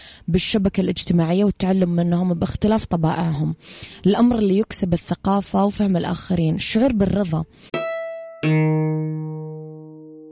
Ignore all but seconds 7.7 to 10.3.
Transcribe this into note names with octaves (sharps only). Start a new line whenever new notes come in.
E5
D#3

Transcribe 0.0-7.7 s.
بالشبكة الاجتماعية والتعلم منهم باختلاف طبائعهم. الأمر اللي يكسب الثقافة وفهم الآخرين الشعور بالرضا.